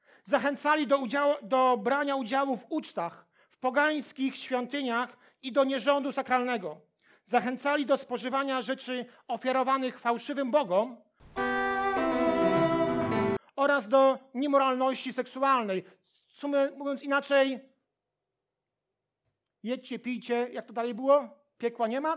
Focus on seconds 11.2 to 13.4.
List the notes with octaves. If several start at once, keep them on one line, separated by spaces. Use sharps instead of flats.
B3 G4
C4 E4
B3
G3
F#3
D#3
C3
B2
A2
A3
G3